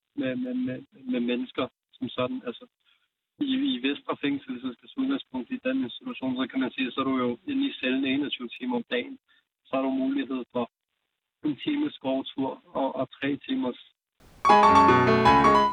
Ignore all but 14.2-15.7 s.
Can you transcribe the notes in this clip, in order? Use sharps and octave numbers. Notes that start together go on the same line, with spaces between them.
C#6
G#3 G#5 B5
A5 C#6
F#2
A5 C#6
B2
A3
C#2 G#5 B5
G#3 C#6
B5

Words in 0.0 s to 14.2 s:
med, med, med, med mennesker som sådan. Altså, i, i Vestre Fængsel, hvis skal udgangspunkt i den situation, så kan man sige, så er du jo inde i cellen 21 timer om dagen. Så har du mulighed for en times gårdtur og, og tre timers